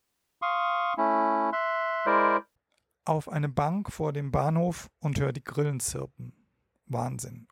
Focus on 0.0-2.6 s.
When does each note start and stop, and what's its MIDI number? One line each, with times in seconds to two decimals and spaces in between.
0.42 0.94 77
0.42 0.94 84
0.42 0.94 85
0.42 0.94 87
0.98 1.50 57
0.98 1.50 61
0.98 1.50 64
1.53 2.06 76
1.53 2.06 84
1.53 2.06 90
2.06 2.37 56
2.06 2.37 64
2.06 2.37 70
2.06 2.37 72
2.06 2.37 74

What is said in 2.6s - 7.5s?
auf eine Bank vor dem Bahnhof und höre die Grillen zirpen. Wahnsinn.